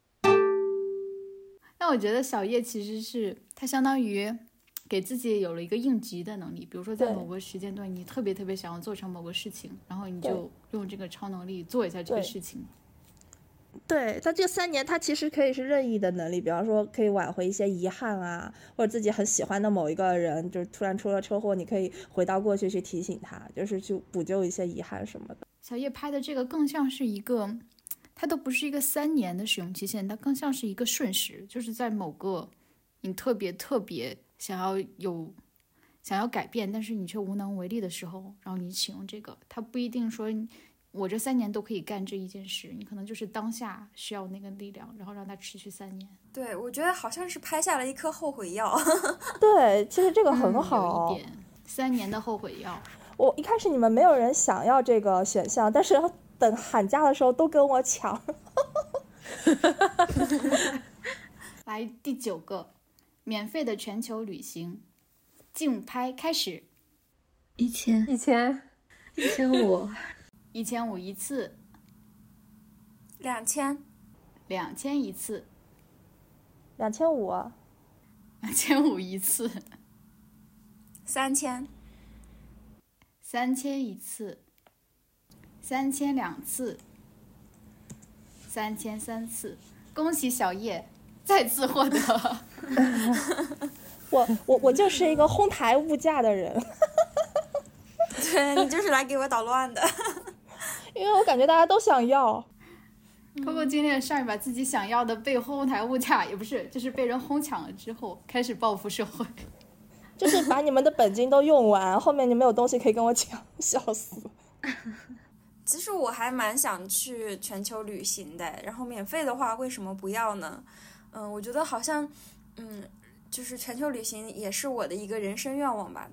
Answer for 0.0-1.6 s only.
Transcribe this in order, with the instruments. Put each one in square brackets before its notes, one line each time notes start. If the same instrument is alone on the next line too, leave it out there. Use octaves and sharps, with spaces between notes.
[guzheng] G4 G5 A5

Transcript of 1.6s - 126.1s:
那我觉得小叶其实是他相当于给自己有了一个应急的能力，比如说在某个时间段，你特别特别想要做成某个事情，然后你就用这个超能力做一下这个事情。对他这三年，他其实可以是任意的能力，比方说可以挽回一些遗憾啊，或者自己很喜欢的某一个人，就是突然出了车祸，你可以回到过去去提醒他，就是去补救一些遗憾什么的。小叶拍的这个更像是一个，它都不是一个三年的使用期限，它更像是一个瞬时，就是在某个你特别特别想要有想要改变，但是你却无能为力的时候，然后你启用这个，它不一定说我这三年都可以干这一件事，你可能就是当下需要那个力量，然后让它持续三年。对，我觉得好像是拍下了一颗后悔药。对，其实这个嗯很好。有一点三年的后悔药。我一开始你们没有人想要这个选项，但是等喊价的时候都跟我抢。来第九个，免费的全球旅行，竞拍开始，一千一千，一千五，一千五一次，两千，两千一次，两千五，两千五一次，三千，三千一次，三千两次，三千三次。恭喜小叶再次获得。我我我就是一个哄抬物价的人，对你就是来给我捣乱的。因为我感觉大家都想要。Coco 今天上一把自己想要的被哄抬物价，也不是，就是被人哄抢了之后，开始报复社会。就是把你们的本金都用完，后面你没有东西可以跟我抢，笑死！其实我还蛮想去全球旅行的，然后免费的话为什么不要呢？嗯，我觉得好像，嗯，就是全球旅行也是我的一个人生愿望吧。